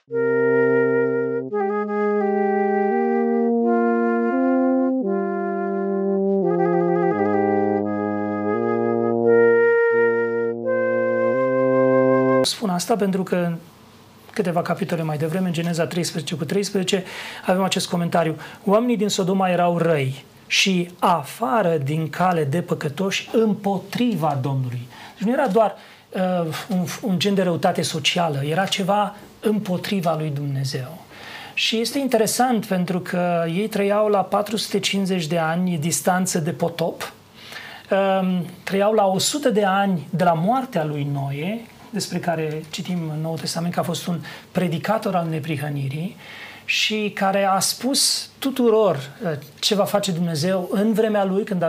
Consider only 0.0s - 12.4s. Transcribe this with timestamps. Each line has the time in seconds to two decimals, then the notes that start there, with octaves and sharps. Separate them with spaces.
0.10 C3 A#4
1.51 G#3 G#4
1.60 G4
1.69 G#4
1.86 G#4
2.20 G4
2.91 A#3
3.61 F4
4.32 C4
5.02 G3 F4
6.42 F3 G4
6.50 G#4
6.57 G4
6.65 G#4
6.73 G4
6.80 G#4
6.88 G4
6.95 G#4
7.02 G4
7.11 G#2 G#4
7.18 G4
7.25 G#4
7.33 G4
7.83 G#4
8.54 A#2
9.23 A#4
9.93 A#2
10.64 C5
11.34 C3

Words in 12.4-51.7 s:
Spun asta pentru că câteva capitole mai devreme, în Geneza 13 cu 13, avem acest comentariu. Oamenii din Sodoma erau răi și afară din cale de păcătoși împotriva Domnului. Deci nu era doar uh, un, un gen de răutate socială, era ceva împotriva lui Dumnezeu. Și este interesant pentru că ei trăiau la 450 de ani distanță de potop, um, trăiau la 100 de ani de la moartea lui Noe, despre care citim în Noul Testament că a fost un predicator al neprihănirii, și care a spus tuturor uh, ce va face Dumnezeu în vremea lui când a